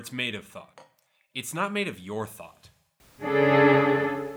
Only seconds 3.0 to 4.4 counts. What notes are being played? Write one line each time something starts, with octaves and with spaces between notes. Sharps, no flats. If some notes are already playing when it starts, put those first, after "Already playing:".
C#3 D4 G#4 A4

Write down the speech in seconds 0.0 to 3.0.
it's made of thought. It's not made of your thought.